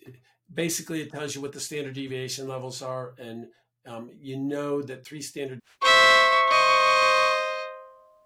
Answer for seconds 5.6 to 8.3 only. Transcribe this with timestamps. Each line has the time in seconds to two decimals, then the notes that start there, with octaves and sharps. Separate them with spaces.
5.82 C5 E5 C#6
6.48 C5 D#5